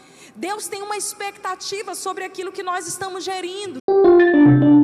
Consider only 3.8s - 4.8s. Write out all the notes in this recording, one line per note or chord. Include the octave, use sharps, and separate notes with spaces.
G4
F4
A6
D4
C3
D4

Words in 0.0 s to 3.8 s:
Deus tem uma expectativa sobre aquilo que nós estamos gerindo.